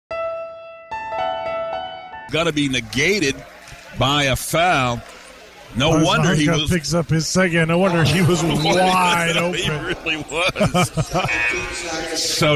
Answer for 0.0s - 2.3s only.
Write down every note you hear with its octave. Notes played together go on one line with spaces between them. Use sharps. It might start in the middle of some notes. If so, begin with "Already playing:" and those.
E5
A5
E5
F#5
E5
F#5
A5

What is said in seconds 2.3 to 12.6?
got to be negated by a foul. No Pizanka wonder he was picks up his second. No wonder he was wide he open. really was. so